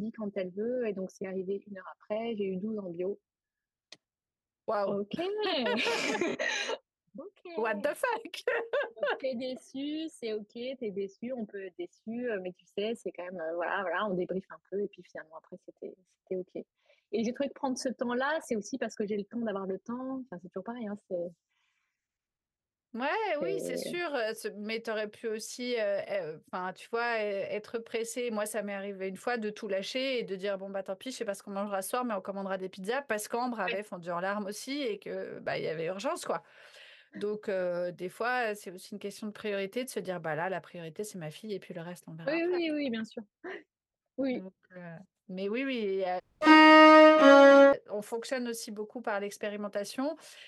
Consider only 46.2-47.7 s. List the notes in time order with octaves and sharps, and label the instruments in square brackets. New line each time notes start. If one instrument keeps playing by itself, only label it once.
[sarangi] D#4 [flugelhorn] D#5
[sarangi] C#4